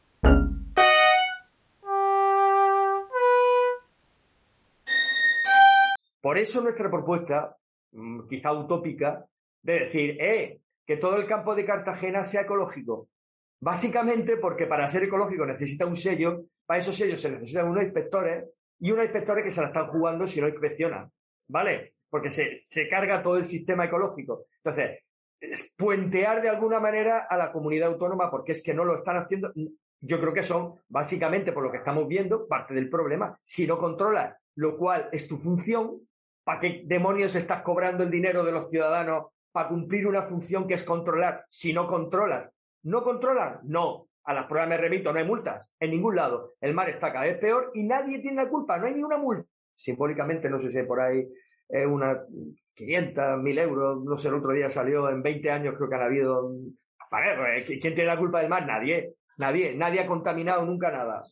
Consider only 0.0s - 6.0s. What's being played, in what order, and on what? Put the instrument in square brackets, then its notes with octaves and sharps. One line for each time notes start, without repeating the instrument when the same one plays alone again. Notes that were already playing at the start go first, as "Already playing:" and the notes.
[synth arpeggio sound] G1 C#2 F6
[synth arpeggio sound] F#4 [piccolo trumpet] D#5 [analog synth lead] F#5
[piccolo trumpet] G4
B4
[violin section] A#6
G5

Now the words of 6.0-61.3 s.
Por eso nuestra propuesta, quizá utópica, de decir, eh, que todo el campo de Cartagena sea ecológico. Básicamente porque para ser ecológico necesita un sello, para esos sellos se necesitan unos inspectores y unos inspectores que se la están jugando si no inspeccionan, ¿vale? Porque se, se carga todo el sistema ecológico. Entonces, es puentear de alguna manera a la comunidad autónoma porque es que no lo están haciendo. Yo creo que son, básicamente, por lo que estamos viendo, parte del problema. Si no controlas, lo cual es tu función, ¿para qué demonios estás cobrando el dinero de los ciudadanos para cumplir una función que es controlar? Si no controlas, ¿No controlan? No. A las pruebas me remito, no hay multas. En ningún lado. El mar está cada vez peor y nadie tiene la culpa. No hay ni una multa. Simbólicamente, no sé si hay por ahí eh, una 500, 1000 euros. No sé, el otro día salió en 20 años, creo que han habido. Vale, pues, ¿quién tiene la culpa del mar? Nadie. Nadie. Nadie ha contaminado nunca nada.